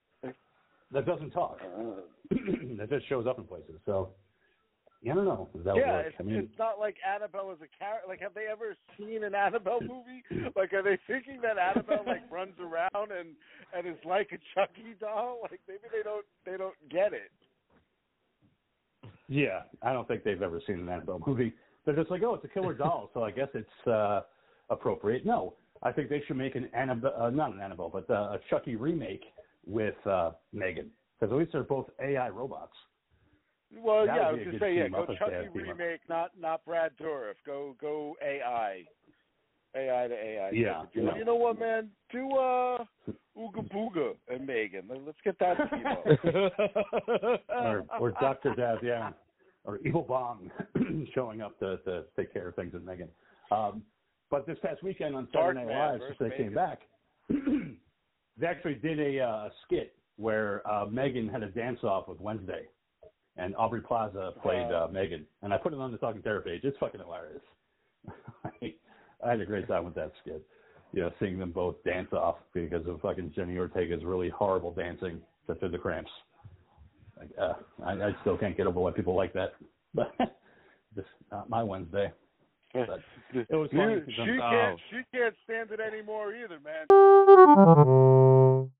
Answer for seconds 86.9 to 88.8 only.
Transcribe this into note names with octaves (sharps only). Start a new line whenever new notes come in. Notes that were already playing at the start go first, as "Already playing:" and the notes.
Already playing: G4
G4
F#4
D4
G3
E3
D3
C3